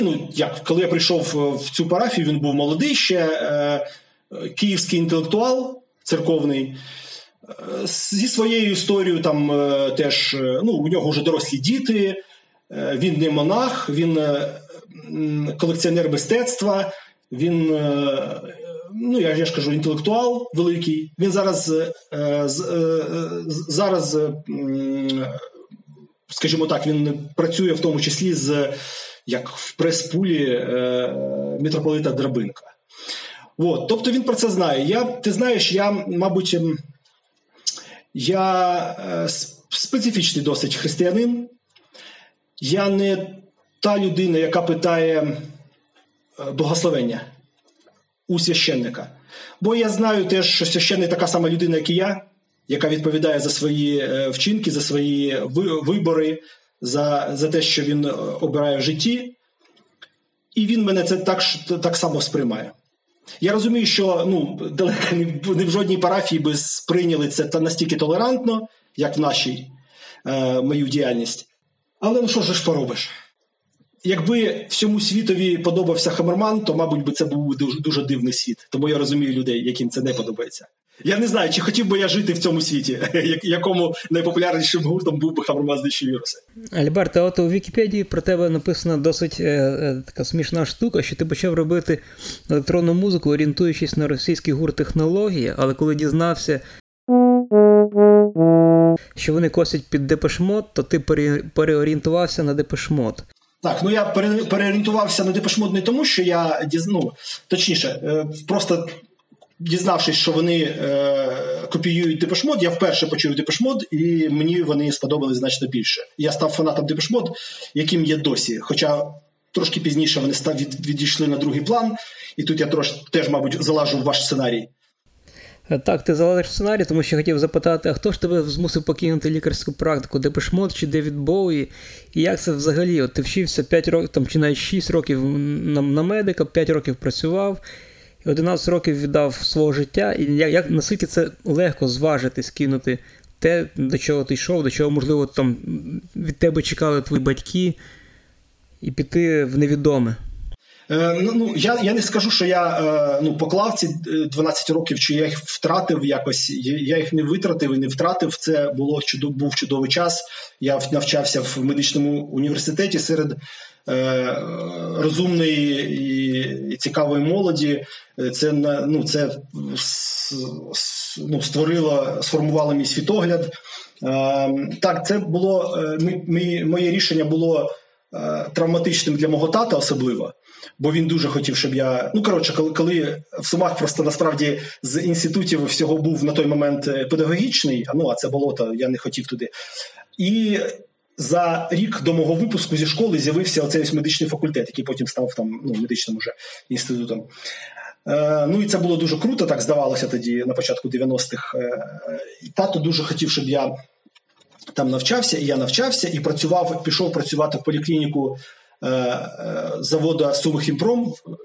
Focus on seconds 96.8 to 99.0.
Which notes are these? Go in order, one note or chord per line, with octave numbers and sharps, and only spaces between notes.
B3
G#3
G#3
E3